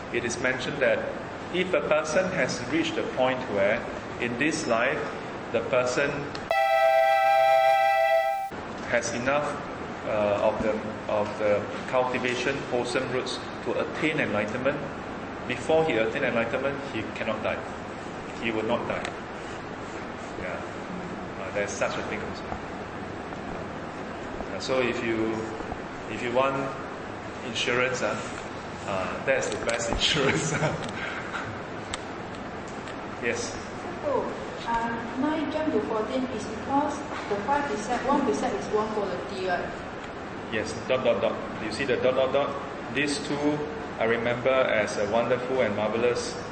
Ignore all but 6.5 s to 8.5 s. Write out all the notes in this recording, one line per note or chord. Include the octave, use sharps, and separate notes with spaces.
E5 G5